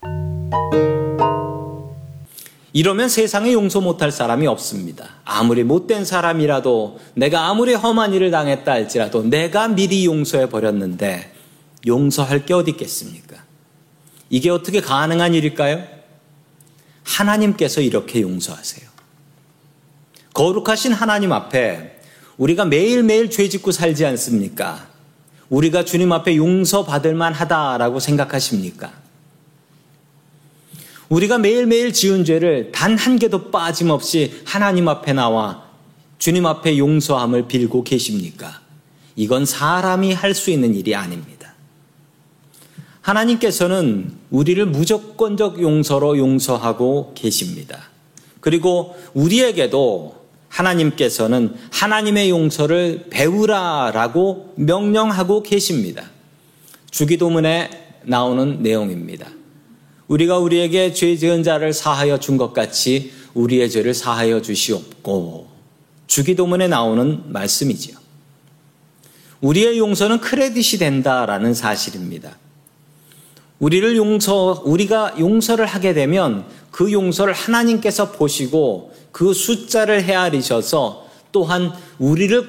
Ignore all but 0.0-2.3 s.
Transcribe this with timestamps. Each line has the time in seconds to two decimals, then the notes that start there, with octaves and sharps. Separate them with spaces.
0.03 F#2 D#3
0.52 A#4 D#5 G#5 B5
0.72 C#3 D#4 A#4
1.19 G#4 B4 E5 A#5 C6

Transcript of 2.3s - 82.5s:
이러면 세상에 용서 못할 사람이 없습니다. 아무리 못된 사람이라도 내가 아무리 험한 일을 당했다 할지라도 내가 미리 용서해 버렸는데 용서할 게 어디 있겠습니까? 이게 어떻게 가능한 일일까요? 하나님께서 이렇게 용서하세요. 거룩하신 하나님 앞에 우리가 매일매일 죄 짓고 살지 않습니까? 우리가 주님 앞에 용서받을 만하다라고 생각하십니까? 우리가 매일매일 지은 죄를 단 한 개도 빠짐없이 하나님 앞에 나와 주님 앞에 용서함을 빌고 계십니까? 이건 사람이 할 수 있는 일이 아닙니다. 하나님께서는 우리를 무조건적 용서로 용서하고 계십니다. 그리고 우리에게도 하나님께서는 하나님의 용서를 배우라라고 명령하고 계십니다. 주기도문에 나오는 내용입니다. 우리가 우리에게 죄 지은 자를 사하여 준 것 같이 우리의 죄를 사하여 주시옵고 주기도문에 나오는 말씀이지요. 우리의 용서는 크레딧이 된다라는 사실입니다. 우리를 용서, 우리가 용서를 하게 되면 그 용서를 하나님께서 보시고 그 숫자를 헤아리셔서 또한 우리를